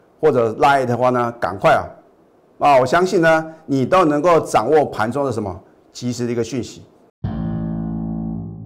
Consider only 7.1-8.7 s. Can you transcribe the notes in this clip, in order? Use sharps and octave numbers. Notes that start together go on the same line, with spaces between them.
A1 G#2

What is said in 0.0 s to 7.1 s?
或者 Line 的话呢，赶快啊！啊，我相信呢，你都能够掌握盘中的什么及时的一个讯息。